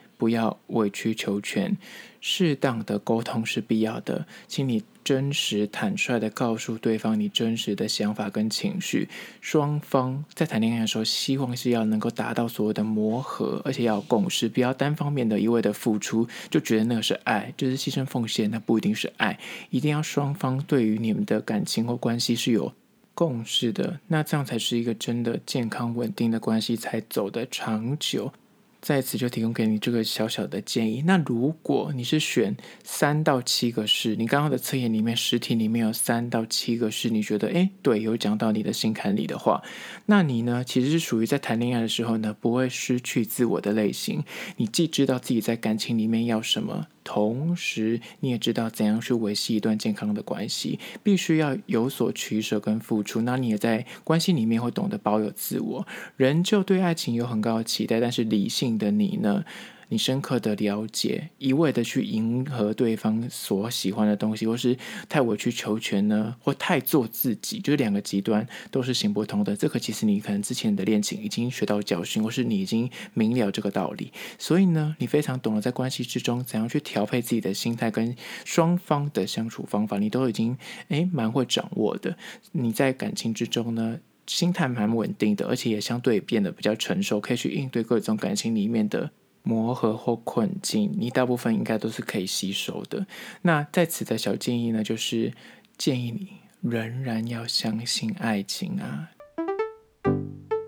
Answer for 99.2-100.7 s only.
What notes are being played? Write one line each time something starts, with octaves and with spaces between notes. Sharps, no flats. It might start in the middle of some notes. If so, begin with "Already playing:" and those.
Already playing: D5
E4
G4
A4
G2 D3 B3 G4
A4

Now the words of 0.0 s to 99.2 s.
不要委曲求全，适当的沟通是必要的。请你真实坦率的告诉对方你真实的想法跟情绪。双方在谈恋爱的时候，希望是要能够达到所谓的磨合，而且要共识，不要单方面的一味的付出，就觉得那个是爱，就是牺牲奉献，那不一定是爱。一定要双方对于你们的感情或关系是有共识的，那这样才是一个真的健康稳定的关系，才走得长久。在此就提供给你这个小小的建议。那如果你是选三到七个是，你刚刚的测验里面十题里面有三到七个是，你觉得诶，对，有讲到你的心坎里的话，那你呢，其实是属于在谈恋爱的时候呢，不会失去自我的类型。你既知道自己在感情里面要什么。同时，你也知道怎样去维系一段健康的关系，必须要有所取舍跟付出。那你也在关系里面会懂得保有自我，人就对爱情有很高的期待，但是理性的你呢？你深刻的了解，一味的去迎合对方所喜欢的东西，或是太委曲求全呢，或太做自己，就是两个极端都是行不通的。这个其实你可能之前的恋情已经学到教训，或是你已经明了这个道理，所以呢，你非常懂得在关系之中怎样去调配自己的心态跟双方的相处方法，你都已经诶蛮会掌握的。你在感情之中呢，心态蛮稳定的，而且也相对变得比较成熟，可以去应对各种感情里面的。磨合或困境，你大部分应该都是可以吸收的。那在此的小建议呢，就是建议你仍然要相信爱情啊。